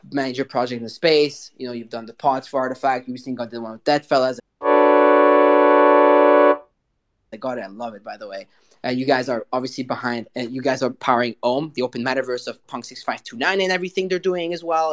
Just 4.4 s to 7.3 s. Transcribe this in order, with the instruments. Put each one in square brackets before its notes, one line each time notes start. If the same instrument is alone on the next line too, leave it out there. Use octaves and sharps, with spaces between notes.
[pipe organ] D4 F#4 A4 B4 C#5 D5